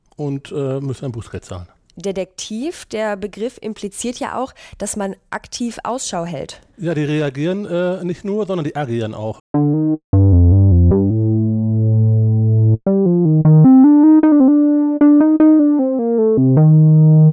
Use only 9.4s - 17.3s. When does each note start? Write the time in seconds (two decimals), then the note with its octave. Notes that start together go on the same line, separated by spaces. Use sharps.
9.54 D3
9.74 D#3
10.13 G2
10.32 F2
10.52 G2
10.72 F2
10.91 G2
11.10 A2
12.86 G3
13.06 F3
13.25 D#3
13.45 D#3
13.64 C4
13.84 D4
14.03 D#4
14.23 D#4
14.32 D4
14.40 C4
14.48 D4
15.01 D4
15.20 D#4
15.40 D#4
15.59 D4
15.79 C4
15.99 A#3
16.18 A3
16.37 C3
16.57 D#3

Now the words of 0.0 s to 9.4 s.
und äh, müssen ein Bußgeld zahlen. Detektiv, der Begriff impliziert ja auch, dass man aktiv Ausschau hält. Ja, die reagieren äh, nicht nur, sondern die agieren auch.